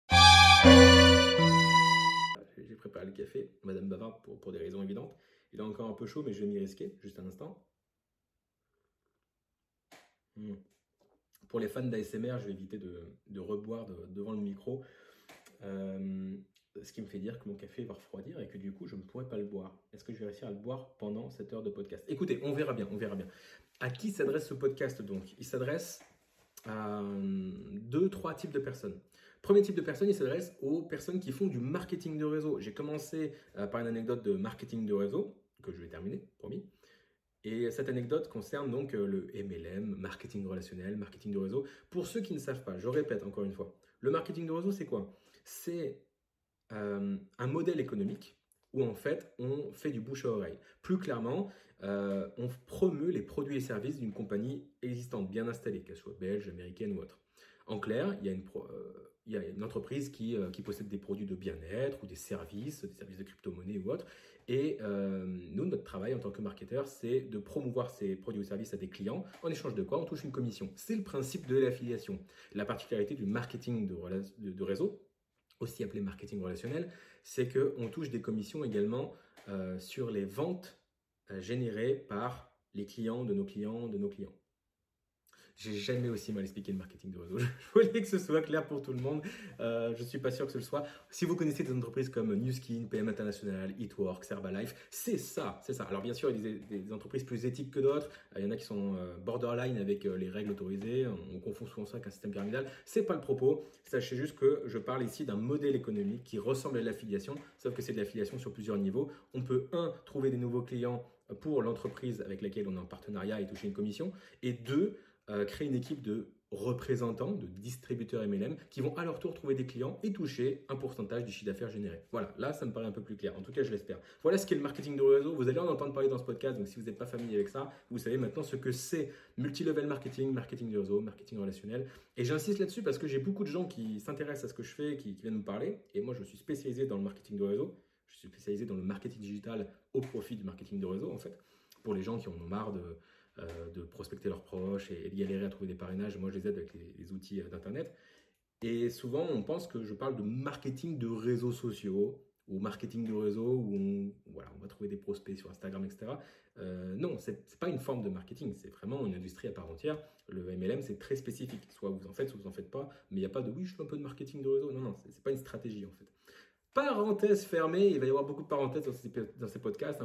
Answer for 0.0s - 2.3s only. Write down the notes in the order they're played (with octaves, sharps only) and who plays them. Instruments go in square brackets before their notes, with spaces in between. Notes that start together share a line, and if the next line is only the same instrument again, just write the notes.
[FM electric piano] F2 [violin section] G5 G#5 D6
[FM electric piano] F2 C4 C#5 [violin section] B4 D5 F#6
[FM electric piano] E3 [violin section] B5